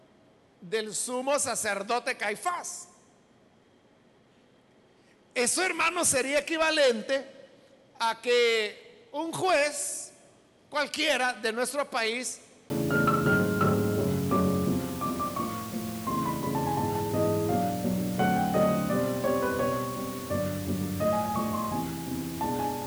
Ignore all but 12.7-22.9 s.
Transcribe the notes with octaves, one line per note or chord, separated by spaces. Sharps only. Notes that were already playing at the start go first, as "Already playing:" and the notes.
Already playing: E2 C#3 E3 A3 D4
E2 C#3 E3 A3 D4 F6
E6
G#2 D#3 F#3 A3 C4 F6
G#2 D#3 F#3 A3 C4 E6
F#2 C#3 F#3 A3
F#2 C#3 F#3 A3 D6
E2 C3 F3
E2 C3 F3 D6
D6
A2 F3 A#3 C#6
A2 F3 A#3
F2 C#3 E3 A3 C6
B5
F2 C#3 E3 A3 B5
A5
G#5
G#2 E3 G#3 B3 A5
A5
G#2 E3 G#3 B3 D#5
B2 F#3 A#3 D4 F5
B2 F#3 A#3 D4
D3 F#3 A3 C4 F#5
G5
D3 F#3 A3 C4 D#5
B2 G3 C4 D5
B2 G3 C4 C#5
B4
B2 G3 C4 C#5
B2 G3 C4
G2 D3 F#3 A#3 D5
G2 D3 F#3 A#3
A2 F3 A3 D#5
G#5
G#5
A2 F3 A3 C#6
C6
E2 C3 E3 G#5
E2 C3 E3
E2 B2 G#3 B3 D4 A5
G#5